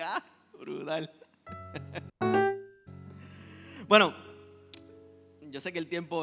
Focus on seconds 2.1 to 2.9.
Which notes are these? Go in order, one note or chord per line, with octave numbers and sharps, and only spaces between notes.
A2 F#4
G4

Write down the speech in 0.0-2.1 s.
ah, brutal.